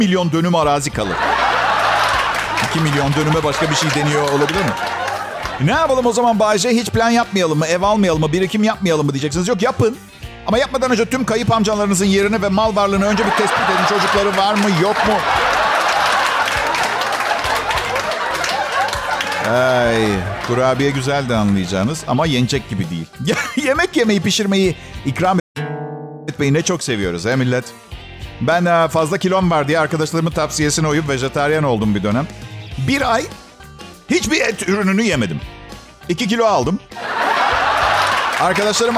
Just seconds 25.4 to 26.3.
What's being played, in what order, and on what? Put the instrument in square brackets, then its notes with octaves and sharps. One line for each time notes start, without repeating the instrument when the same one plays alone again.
[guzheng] D3 D#3 A3 B3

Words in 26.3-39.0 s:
etmeyi ne çok seviyoruz he millet. Ben e, fazla kilom var diye arkadaşlarımın tavsiyesine uyup vejetaryen oldum bir dönem. Bir ay hiçbir et ürününü yemedim. İki kilo aldım. Arkadaşlarım